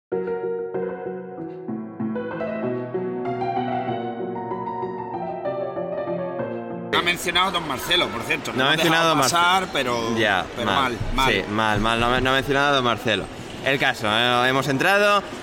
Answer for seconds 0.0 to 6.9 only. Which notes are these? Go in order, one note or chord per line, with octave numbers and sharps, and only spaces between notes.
F#3 A#4
A#4
F#3
A#4
F#3 C5
B4
C5
F#3
E3
A2
A2
B4
E3 C5
E5
D#5
B2
F#3
B2 F5
G5
B2 F#5
E5
F5
A#2 F#5
F#3
A#5
F#3 B5
A#5
F#3 A#5
A5
F3 G5
E5
D#5
C3 D5
C#5
F3 D5
D#5
D5
F3
C#5
A#2 C5
F3